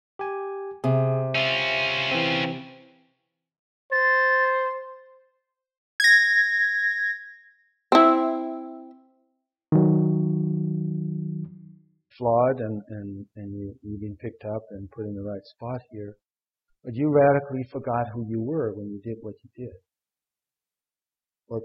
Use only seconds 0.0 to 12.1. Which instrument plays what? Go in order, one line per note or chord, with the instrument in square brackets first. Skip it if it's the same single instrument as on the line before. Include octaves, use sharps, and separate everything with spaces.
[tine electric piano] G4 G#5
[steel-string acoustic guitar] C3 [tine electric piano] G#4
[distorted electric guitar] C#4 F4 [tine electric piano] E5
[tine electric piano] E3 C4
[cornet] C5 [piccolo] A6
[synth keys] G#6 A#6
[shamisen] C4 E4
[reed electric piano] D#3 F#3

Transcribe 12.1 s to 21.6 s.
flawed and, and, and you, you've been picked up and put in the right spot here, but you radically forgot who you were when you did what you did. Or